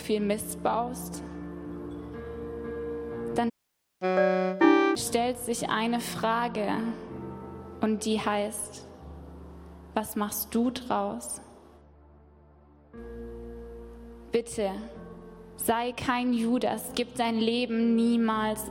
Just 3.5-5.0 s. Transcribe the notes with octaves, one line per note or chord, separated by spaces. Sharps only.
F#3
D5
D4 E4 G4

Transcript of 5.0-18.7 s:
stellt sich eine Frage und die heißt, was machst du draus? Bitte, sei kein Judas, gib dein Leben niemals